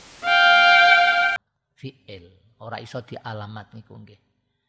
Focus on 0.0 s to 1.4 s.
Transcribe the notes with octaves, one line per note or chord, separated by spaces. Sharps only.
F5 G5